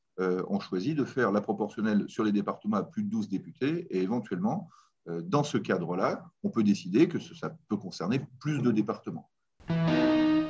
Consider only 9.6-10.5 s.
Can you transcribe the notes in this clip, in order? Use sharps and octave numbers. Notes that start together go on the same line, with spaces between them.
E3
B3 D#4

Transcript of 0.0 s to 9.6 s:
euh, on choisit de faire la proportionnelle sur les départements à plus de 12 députés et éventuellement, euh, dans ce cadre-là, on peut décider que ça peut concerner plus de départements.